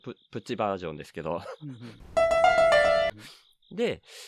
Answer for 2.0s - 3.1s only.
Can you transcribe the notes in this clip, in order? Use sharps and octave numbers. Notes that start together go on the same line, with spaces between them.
E5
E5
F5
E5
D5
E5